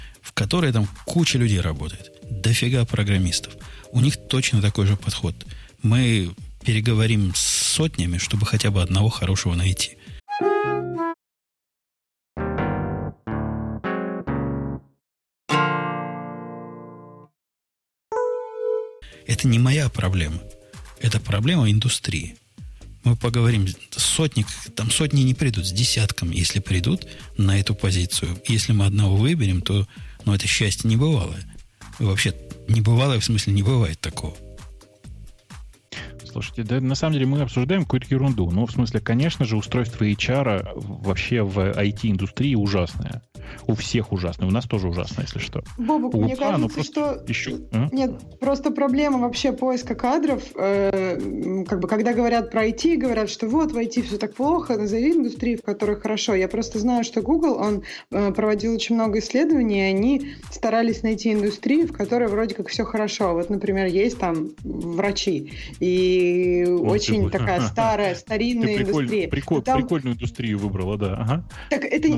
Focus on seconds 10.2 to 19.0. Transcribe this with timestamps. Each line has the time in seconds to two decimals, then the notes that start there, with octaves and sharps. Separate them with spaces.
10.29 G#5
10.41 F4 G4 G#4
10.64 C2 F4
10.94 E4
12.37 D#2 C3 G3
12.58 G1 D#2 G3 B3 F4 A#4
13.27 D2 A2
13.84 F#3 G#3 C4 C#5
14.27 C#2 A#2 C#3
15.49 A#2 D3 F3 A#3
18.12 A4 B4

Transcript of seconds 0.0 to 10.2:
в которой там куча людей работает, дофига программистов. У них точно такой же подход. Мы переговорим с сотнями, чтобы хотя бы одного хорошего найти.